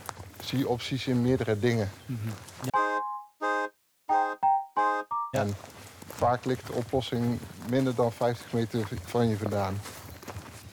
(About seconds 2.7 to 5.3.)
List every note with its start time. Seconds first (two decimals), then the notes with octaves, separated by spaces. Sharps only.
2.74 D#4 G#4 C5 G#5 C6
3.41 D#4 G#4 C5
4.09 D#4 G#4 C5 G5 A#5
4.43 G5 A#5
4.77 D#4 G#4 C5 G#5 C6
5.11 A#5 D6